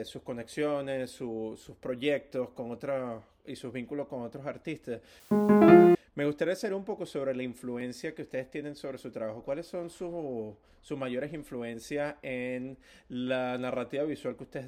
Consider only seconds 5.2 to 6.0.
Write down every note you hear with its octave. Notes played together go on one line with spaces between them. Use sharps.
G#3
G#3
E4
F3 F4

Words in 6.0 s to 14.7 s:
Me gustaría saber un poco sobre la influencia que ustedes tienen sobre su trabajo. ¿Cuáles son sus mayores influencias en la narrativa visual que ustedes